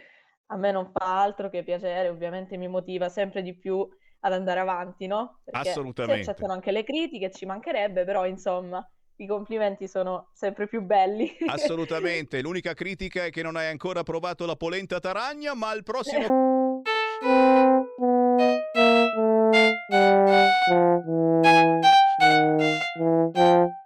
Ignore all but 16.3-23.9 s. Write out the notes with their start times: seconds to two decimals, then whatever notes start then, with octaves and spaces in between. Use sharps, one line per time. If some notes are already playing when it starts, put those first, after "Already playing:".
Already playing: C4
16.86 A4
17.23 C4 B4
18.00 B3
18.39 D#5
18.76 A#3 E5
19.16 A3
19.54 F5
19.92 G3 F#5
20.29 F#5
20.68 F3
21.06 E3
21.44 G#5
21.83 G5
22.21 D#3 F#5
22.60 F5
22.98 E3
23.36 F3 G5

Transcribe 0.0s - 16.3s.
a me non fa altro che piacere, ovviamente mi motiva sempre di più ad andare avanti, no? Perché Assolutamente. si accettano anche le critiche, ci mancherebbe, però, insomma, i complimenti sono sempre più belli. Assolutamente, l'unica critica è che non hai ancora provato la polenta taragna, ma al prossimo